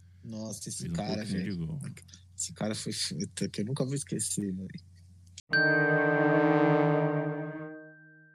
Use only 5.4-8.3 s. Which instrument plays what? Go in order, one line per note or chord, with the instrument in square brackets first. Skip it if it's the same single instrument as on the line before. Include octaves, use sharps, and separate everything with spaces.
[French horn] D3 [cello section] D#3 [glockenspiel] G6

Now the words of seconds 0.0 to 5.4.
Nossa, esse Fez cara, um velho. Esse cara foi que eu nunca vou esquecer, velho.